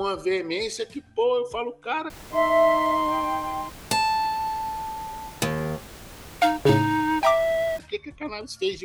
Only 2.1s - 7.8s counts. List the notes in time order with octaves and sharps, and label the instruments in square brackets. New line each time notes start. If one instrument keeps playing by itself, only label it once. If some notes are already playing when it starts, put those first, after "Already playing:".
[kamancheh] D#4 C6 [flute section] E5
[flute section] G5
[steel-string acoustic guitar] A5
D#2
[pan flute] D#4 [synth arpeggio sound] F5
[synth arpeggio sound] A2 C#3 [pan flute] D#4
[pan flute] E5 [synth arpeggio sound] G5 A#5 D6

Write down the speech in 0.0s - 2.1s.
uma veemência que, pô, eu falo, cara,